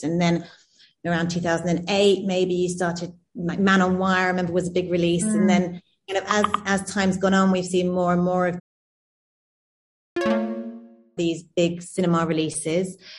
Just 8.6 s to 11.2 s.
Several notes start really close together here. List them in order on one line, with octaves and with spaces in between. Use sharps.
F4 C#5 A3 A#3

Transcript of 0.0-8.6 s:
and then around 2008, maybe you started like Man on Wire. I remember was a big release, mm. and then kind of as as time's gone on, we've seen more and more of